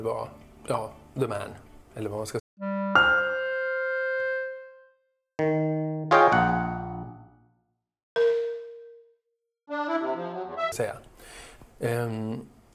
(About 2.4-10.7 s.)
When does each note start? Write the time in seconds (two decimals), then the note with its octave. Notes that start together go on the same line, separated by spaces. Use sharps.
2.60 G3
2.95 C5 F6
5.39 D#3
6.11 F4 G#4 C#5 D#5 F5 G5
6.32 A#1 F#5
8.16 A#4
9.70 D4
9.88 E4
10.00 C3
10.15 F3
10.32 F#3
10.45 E2
10.58 E5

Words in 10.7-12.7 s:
säga. Um,